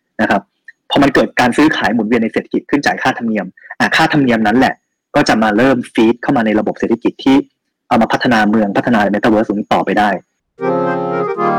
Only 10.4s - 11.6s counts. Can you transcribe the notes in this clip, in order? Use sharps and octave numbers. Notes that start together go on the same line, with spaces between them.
C#3 F3 C4 G4 A#4
G#4 C5
A#4
G#4
G4 A#4
D#3 G3 A#3 F4 G#4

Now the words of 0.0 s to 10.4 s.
นะครับพอมันเกิดการซื้อขายหมุนเวียนในเศรษฐกิจขึ้นจ่ายค่าธรรมเนียมอ่าค่าธรรมเนียมนั้นแหละ ก็จะมาเริ่ม feed เข้ามาในระบบเศรษฐกิจที่ เอามาพัฒนาเมืองพัฒนาเมตาเวิร์สต่อไปได้